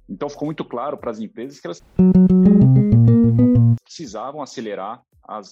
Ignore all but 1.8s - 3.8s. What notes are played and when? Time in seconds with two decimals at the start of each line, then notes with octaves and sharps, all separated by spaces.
1.99 F#3
2.15 F#3
2.30 F#3
2.45 G#3
2.61 C3
2.76 G#3
2.92 A#2
3.08 A#3
3.24 A#2
3.39 B3
3.55 A#2